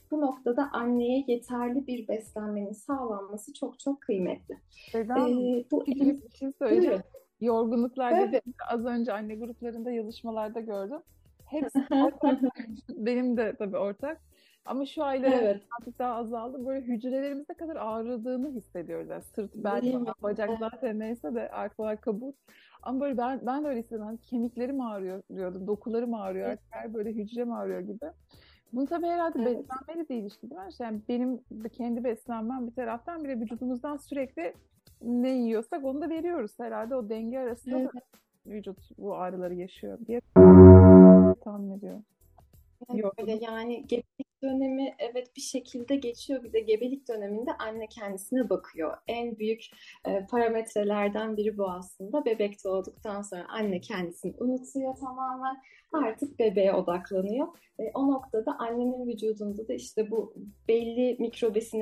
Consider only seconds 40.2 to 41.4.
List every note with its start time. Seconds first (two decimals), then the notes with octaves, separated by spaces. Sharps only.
40.36 F#2